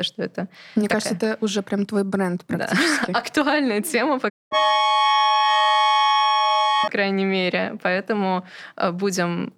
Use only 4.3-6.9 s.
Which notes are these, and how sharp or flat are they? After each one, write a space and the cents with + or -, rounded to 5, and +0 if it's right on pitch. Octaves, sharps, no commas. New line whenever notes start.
D#5 +0 G#5 +45 C#6 +0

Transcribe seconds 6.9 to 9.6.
крайней мере. Поэтому э, будем